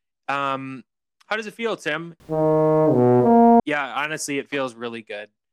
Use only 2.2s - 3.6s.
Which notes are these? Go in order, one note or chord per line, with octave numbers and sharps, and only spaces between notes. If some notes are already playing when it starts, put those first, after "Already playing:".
D#3
B2
A#3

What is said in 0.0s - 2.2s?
Um, how does it feel, Tim?